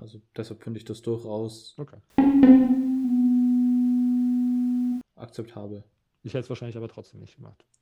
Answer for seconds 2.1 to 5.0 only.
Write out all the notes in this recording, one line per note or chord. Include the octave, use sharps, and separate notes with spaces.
C#4
C4
B3
C4
B3